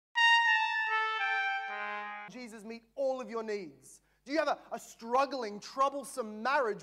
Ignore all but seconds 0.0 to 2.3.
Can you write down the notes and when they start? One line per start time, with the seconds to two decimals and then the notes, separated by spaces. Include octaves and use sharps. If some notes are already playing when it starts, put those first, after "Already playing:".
0.16 A#5
0.46 A5
0.89 A4
1.20 G5
1.70 G#3